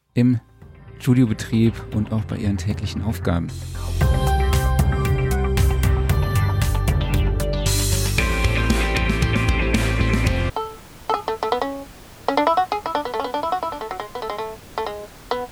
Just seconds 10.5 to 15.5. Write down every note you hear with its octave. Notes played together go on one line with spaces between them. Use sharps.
A4
A4
G#4
A3
A3
B3
C#4
C#4
D4
E4
F#4
G#4
E4
D4
B3
A3
C#4
B3
D4
E4
F#4
E4
D4
A3
F#3
G#3
B3
A3
G#3
A3
A3
G#3
B3